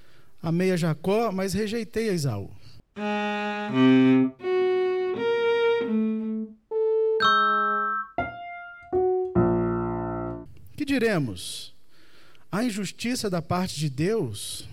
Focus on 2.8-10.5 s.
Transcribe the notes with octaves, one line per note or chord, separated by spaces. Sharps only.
G#3
C3
F#4
A#4
A3
A4
G#3 C#6 E6 G6
F5
F#4
A#1